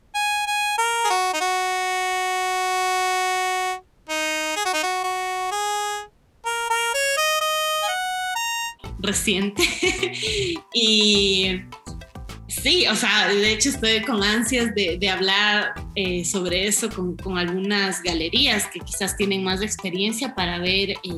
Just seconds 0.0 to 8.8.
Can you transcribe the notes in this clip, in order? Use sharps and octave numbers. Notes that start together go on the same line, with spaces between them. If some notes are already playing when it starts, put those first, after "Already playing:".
G#5
G#5
A#4
G#4
F#4
D#4
F#4
D#4
G#4
F#4
D#4
F#4
F#4
G#4
A#4
A#4
C#5
D#5
D#5
G#5
F#5
A#5